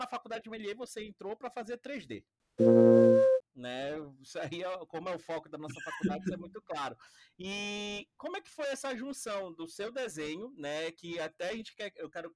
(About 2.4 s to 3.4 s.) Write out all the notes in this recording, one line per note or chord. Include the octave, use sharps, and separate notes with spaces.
A#2 C5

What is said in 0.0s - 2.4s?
na faculdade de Melier você entrou para fazer 3D